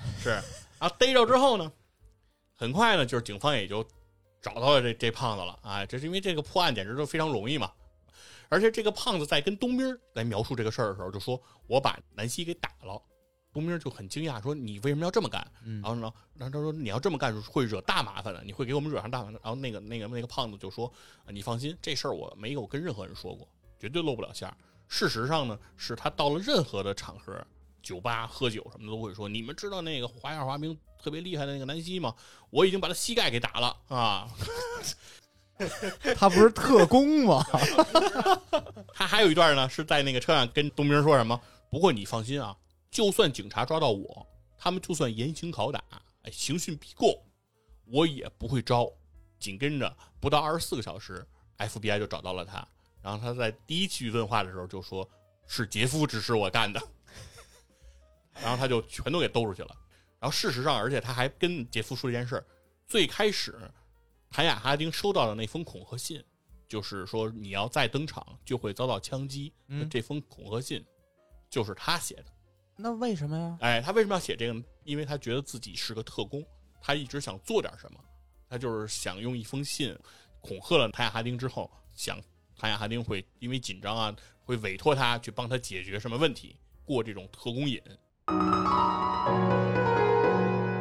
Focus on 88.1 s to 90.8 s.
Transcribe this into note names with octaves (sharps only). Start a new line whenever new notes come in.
G#2 F#3 D#6
D#6
E6
D#6
C#6
B5
A#5
B5
B5
A#2 F#3 C#5
B4
B4
A#4
G#4
A#4
A#2 F#3 B4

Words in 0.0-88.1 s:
是，然后逮着之后呢，很快呢，就是警方也就找到了这这胖子了啊，这是因为这个破案简直就非常容易嘛。而且这个胖子在跟东兵来描述这个事儿的时候，就说我把南希给打了。冬兵就很惊讶，说你为什么要这么干？然后呢，然后他说你要这么干会惹大麻烦的，你会给我们惹上大麻烦。然后那个那个那个胖子就说，啊你放心，这事儿我没有跟任何人说过，绝对露不了馅儿。事实上呢，是他到了任何的场合，酒吧喝酒什么的都会说，你们知道那个花样滑冰特别厉害的那个南希吗？我已经把他膝盖给打了啊！他不是特工吗？他还有一段呢，是在那个车上跟东明说什么？不过你放心啊，就算警察抓到我，他们就算严刑拷打，哎，刑讯逼供，我也不会招。紧跟着不到二十四个小时，FBI 就找到了他，然后他在第一期问话的时候就说是杰夫指使我干的，然后他就全都给兜出去了。然后事实上，而且他还跟杰夫说了一件事儿，最开始谭雅哈丁收到的那封恐吓信，就是说你要再登场就会遭到枪击。那这封恐吓信就是他写的。那为什么呀？哎，他为什么要写这个呢？因为他觉得自己是个特工，他一直想做点什么，他就是想用一封信恐吓了谭雅哈丁之后，想谭雅哈丁会因为紧张啊，会委托他去帮他解决什么问题，过这种特工瘾。